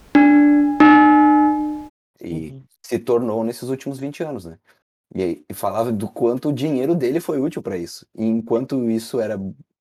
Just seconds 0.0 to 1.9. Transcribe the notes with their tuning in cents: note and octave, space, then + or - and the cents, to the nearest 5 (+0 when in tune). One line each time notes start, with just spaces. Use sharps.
D4 -5
D4 +45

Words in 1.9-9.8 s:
E Uhum. se tornou nesses últimos 20 anos, né? E, aí- e falava do quanto o dinheiro dele foi útil para isso. E enquanto isso era